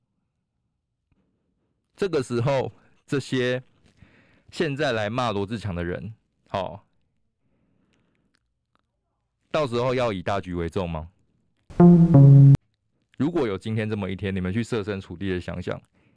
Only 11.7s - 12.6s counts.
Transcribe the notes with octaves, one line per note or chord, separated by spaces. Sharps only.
F3
E3
C#3